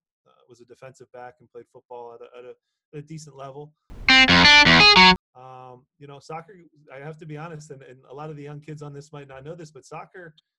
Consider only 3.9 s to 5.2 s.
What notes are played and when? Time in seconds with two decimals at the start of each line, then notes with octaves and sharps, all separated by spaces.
4.10 C4
4.29 F2
4.45 D4
4.66 E2
4.80 G#4
4.97 F#3